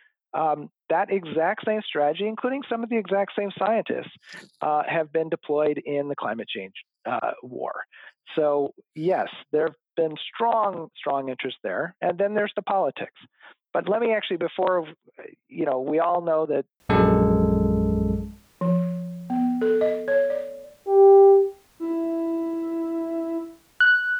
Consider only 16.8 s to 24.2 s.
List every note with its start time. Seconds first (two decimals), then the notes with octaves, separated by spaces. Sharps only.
16.89 A#1 F#2 G#3 A4
18.61 F3
19.30 B3
19.61 A4
19.81 D#5
20.08 C#5
20.30 D5
20.88 G4
21.80 E4
23.80 F#6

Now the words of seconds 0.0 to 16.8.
Um, that exact same strategy, including some of the exact same scientists, uh, have been deployed in the climate change uh, war. So yes, there have been strong, strong interest there, and then there's the politics. But let me actually, before you know, we all know that